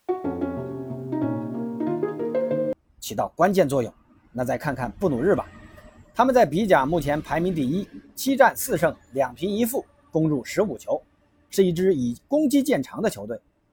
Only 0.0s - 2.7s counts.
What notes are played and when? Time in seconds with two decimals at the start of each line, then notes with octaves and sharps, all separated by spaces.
0.09 F#4
0.24 F2 C#4
0.41 C#4
0.57 C3
0.90 C3
1.12 D#4
1.21 A#2 C#4
1.54 A#3
1.80 D#4
1.87 D#3 F4
2.03 G#4
2.19 A#3 A#4
2.35 C5
2.51 D#3 C5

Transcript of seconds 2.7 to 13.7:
起到关键作用。那再看看布努日吧，他们在比甲目前排名第一，七战四胜两平一负，攻入十五球，是一支以攻击见长的球队。